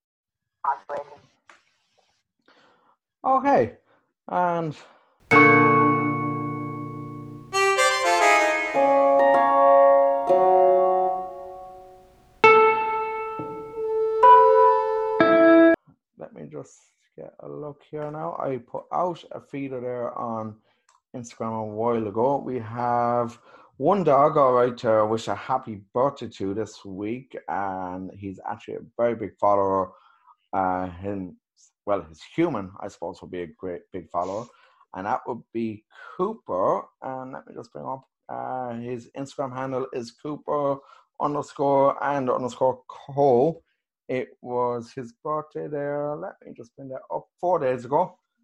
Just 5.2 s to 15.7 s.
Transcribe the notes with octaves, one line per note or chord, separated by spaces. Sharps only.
A#2 D3 C#6 C#7
G4
C5 D5
C6
F4 A4
D#4 E4 G#4
D#4
C#4 D5 F5
A#5
C#5 F5
F#3 F5
A4
A4
C5 B5
E4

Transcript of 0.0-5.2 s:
Heartbreaking. Okay. And